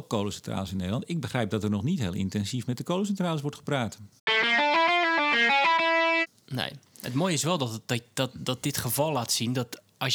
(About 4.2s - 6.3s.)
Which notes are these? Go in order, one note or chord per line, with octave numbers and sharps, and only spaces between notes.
A3
A#3
D4
E4
F4
E4
D4
A#3
C#4
E4
E4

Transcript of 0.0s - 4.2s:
kolencentrales in Nederland. Ik begrijp dat er nog niet heel intensief met de kolencentrales wordt gepraat.